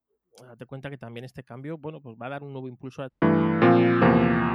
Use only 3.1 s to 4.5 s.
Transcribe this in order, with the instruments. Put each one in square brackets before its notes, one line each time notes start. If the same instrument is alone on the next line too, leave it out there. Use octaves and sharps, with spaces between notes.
[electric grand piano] G2 E3 A3
A#2 F3 C4 F4
E2 C3 F3 A#3